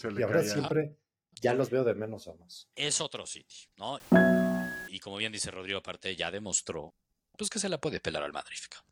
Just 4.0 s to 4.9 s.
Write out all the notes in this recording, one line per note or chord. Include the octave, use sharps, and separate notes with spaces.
B1 E5 G#6